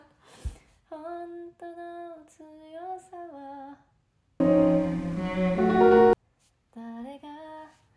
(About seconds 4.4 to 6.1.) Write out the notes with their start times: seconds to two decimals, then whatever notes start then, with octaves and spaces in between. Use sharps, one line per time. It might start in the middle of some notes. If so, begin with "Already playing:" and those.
Already playing: F3 C4 C#4 D#4
5.13 F#3
5.58 A3 F#4
5.69 F#4
5.80 A#4
5.91 F#4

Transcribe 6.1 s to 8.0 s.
誰が